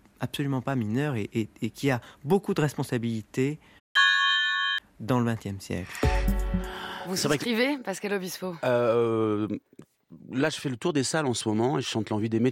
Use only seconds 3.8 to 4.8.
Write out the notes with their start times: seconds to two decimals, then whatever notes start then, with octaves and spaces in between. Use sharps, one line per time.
3.95 C#6 F#6 G#6 A6 G7